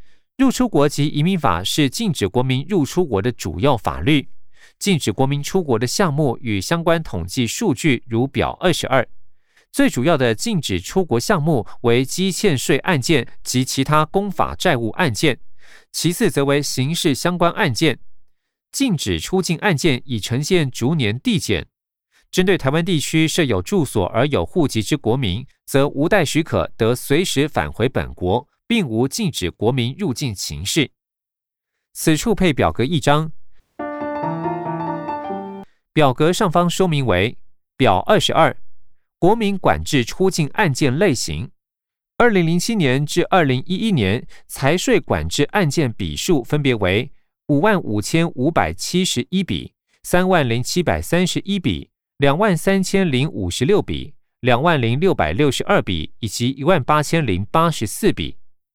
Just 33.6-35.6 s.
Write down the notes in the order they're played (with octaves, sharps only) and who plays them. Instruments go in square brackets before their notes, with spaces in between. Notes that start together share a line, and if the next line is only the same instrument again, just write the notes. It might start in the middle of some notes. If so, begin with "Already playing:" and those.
[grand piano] D4 [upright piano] F5
[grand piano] D4 [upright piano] A5
[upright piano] A5
[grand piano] E3 [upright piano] A#5
[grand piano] F4 [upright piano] A#5
[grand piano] E3 [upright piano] A#5
[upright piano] A5
[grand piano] D4 [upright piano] A#5
[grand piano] D4 [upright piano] A5
[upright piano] G5
[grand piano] G3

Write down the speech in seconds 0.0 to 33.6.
入出国及移民法是禁止国民入出国的主要法律。禁止国民出国的项目与相关统计数据如表二十二。最主要的禁止出国项目为积欠税案件及其他公法债务案件，其次则为刑事相关案件。禁止出境案件已呈现逐年递减。针对台湾地区设有住所而有户籍之国民，则无待许可得随时返回本国，并无禁止国民入境情事。此处配表格一张。